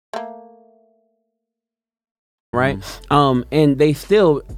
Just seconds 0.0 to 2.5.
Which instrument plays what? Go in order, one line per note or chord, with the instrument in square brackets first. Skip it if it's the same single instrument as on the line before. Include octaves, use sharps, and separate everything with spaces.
[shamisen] A3 A#3